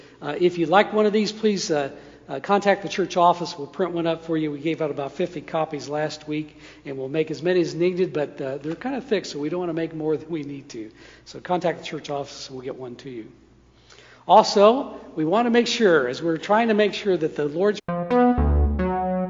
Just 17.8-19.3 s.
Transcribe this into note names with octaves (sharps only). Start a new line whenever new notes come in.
F3
B3
D2
F#3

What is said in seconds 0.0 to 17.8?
uh, if you'd like one of these, please uh, contact the church office. We'll print one up for you. We gave out about 50 copies last week, and we'll make as many as needed, but uh, they're kind of thick, so we don't want to make more than we need to. So, contact the church office, and we'll get one to you. Also, we want to make sure, as we're trying to make sure that the Lord's